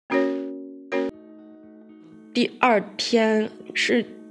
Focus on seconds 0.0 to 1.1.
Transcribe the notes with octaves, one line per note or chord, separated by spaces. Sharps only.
A#3 C#4 F#4 A#4 C#5
A#3 C#4 F#4 A#4 C#5